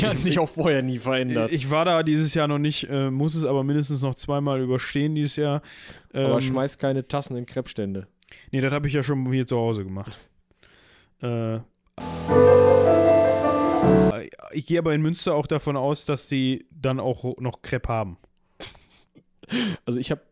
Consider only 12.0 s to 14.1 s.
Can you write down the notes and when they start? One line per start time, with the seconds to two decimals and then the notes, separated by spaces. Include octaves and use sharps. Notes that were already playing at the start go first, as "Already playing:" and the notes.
Already playing: E1 B2
12.28 G2 D3 G3 B3 D4 B4
12.47 C5
12.67 C5
12.85 E4 E5
13.05 E4 E5
13.24 C5
13.43 D4 D5
13.63 E4 E5
13.73 F#5
13.82 D2 C3 F#3 E4 E5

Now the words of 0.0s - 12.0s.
hat sich auch vorher nie verändert. ich war da dieses Jahr noch nicht, äh, muss es aber mindestens noch zweimal überstehen dieses Jahr. Ähm, aber schmeiß keine Tassen in Kreppstände. Nee, das habe ich ja schon hier zu Hause gemacht. Äh,